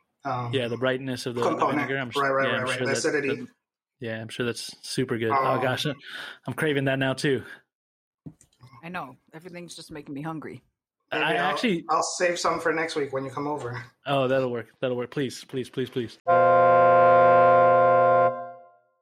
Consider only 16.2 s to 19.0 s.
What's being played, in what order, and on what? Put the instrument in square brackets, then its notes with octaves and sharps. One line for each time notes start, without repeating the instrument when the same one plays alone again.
[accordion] B2 C5 F5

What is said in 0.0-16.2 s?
um, Yeah, the brightness of the, the component. vinegar. I'm right, right, yeah, right, I'm right. sure the acidity. that- yeah, I'm sure that's super good. Oh. Oh, gosh, I'm craving that now too. I know everything's just making me hungry. Maybe I I'll- actually- I'll save some for next week when you come over. Oh, that'll work. That'll work. Please, please, please, please.